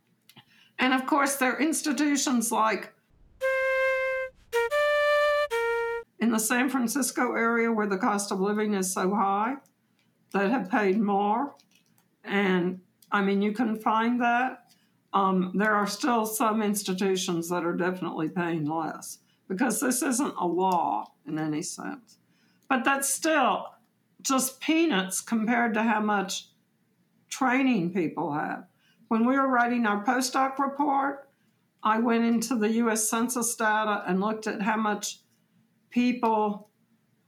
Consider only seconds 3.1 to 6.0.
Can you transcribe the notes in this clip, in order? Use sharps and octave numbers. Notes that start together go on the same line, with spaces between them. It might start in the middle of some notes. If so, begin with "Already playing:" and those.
C5
A#4
D5
A#4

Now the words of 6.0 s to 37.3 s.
in the San Francisco area where the cost of living is so high that have paid more. And I mean, you can find that. Um, there are still some institutions that are definitely paying less because this isn't a law in any sense. But that's still just peanuts compared to how much training people have. When we were writing our postdoc report, I went into the US Census data and looked at how much people